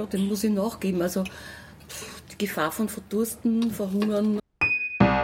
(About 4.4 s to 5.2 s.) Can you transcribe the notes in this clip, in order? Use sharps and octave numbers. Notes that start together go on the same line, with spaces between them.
D#7
C2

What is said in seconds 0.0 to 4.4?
ja, dem muss ich nachgeben. Also die Gefahr von Verdursten, Verhungern